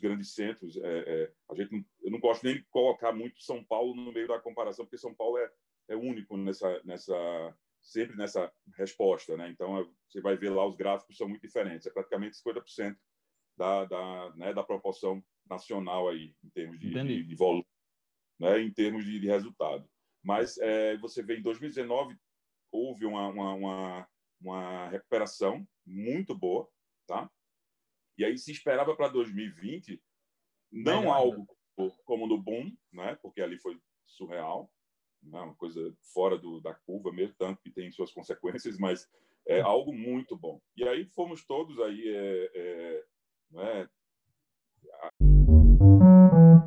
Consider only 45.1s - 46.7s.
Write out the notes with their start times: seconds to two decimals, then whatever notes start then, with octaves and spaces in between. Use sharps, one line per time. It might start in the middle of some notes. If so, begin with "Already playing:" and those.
45.20 G1
45.48 D#2
45.60 F#1
45.80 G2
46.00 F#3
46.32 E3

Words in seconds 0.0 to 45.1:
grandes centros. É, é, a gente não, eu não gosto nem de colocar muito São Paulo no meio da comparação, porque São Paulo é, é único nessa, nessa, sempre nessa resposta. Né? Então, é, você vai ver lá os gráficos são muito diferentes, é praticamente 50% da, da, né, da proporção nacional aí, em termos de, de, de volume, né, em termos de, de resultado. Mas é, você vê em 2019 houve uma, uma, uma, uma recuperação muito boa, tá? E aí se esperava para 2020 não Melhor, algo como no boom, né? Porque ali foi surreal, né? uma coisa fora do, da curva mesmo, tanto que tem suas consequências, mas é algo muito bom. E aí fomos todos aí é, é, né?